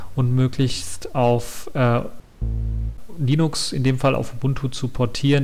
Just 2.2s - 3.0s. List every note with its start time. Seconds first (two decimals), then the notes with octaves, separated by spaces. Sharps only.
2.41 A1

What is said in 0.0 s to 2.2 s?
und möglichst auf äh,